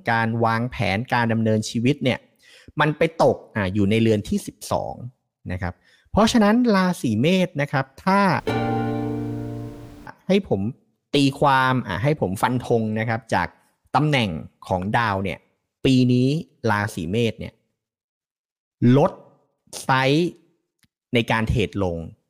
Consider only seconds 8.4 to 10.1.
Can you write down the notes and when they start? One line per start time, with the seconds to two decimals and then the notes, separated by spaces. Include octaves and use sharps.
8.47 A#2 D4 A4 A#4 D5 G5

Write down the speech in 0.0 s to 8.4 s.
การวางแผนการดำเนินชีวิตเนี่ยมันไปตกอ่าอยู่ในเรือนที่ 12นะครับ เพราะฉะนั้นราศีเมษนะครับถ้า